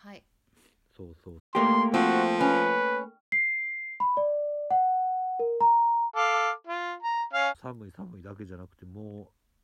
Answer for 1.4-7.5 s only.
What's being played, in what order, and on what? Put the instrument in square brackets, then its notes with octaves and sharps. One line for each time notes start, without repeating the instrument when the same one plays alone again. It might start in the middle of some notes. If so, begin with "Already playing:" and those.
[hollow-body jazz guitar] A3 A#3 G4 [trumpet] C6
[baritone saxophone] F3 [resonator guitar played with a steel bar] C4 [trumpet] F#4
[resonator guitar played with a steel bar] C#4 [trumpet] B4
[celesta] C7
B5
D5
F#5
A#4
A#5
[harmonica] A4 F5 D6
F4
A#5
C#4 F5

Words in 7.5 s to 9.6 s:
寒い寒いだけじゃなくてもう